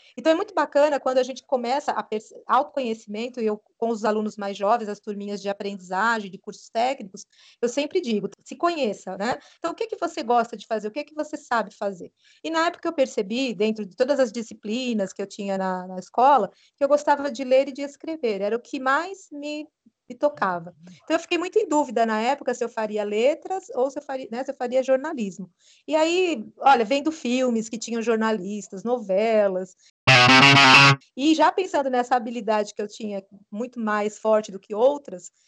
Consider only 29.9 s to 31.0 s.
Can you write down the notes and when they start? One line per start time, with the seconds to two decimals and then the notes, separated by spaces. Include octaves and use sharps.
30.08 C3
30.15 B2
30.28 C3
30.41 C#3
30.55 C#3
30.64 C3
30.73 C#3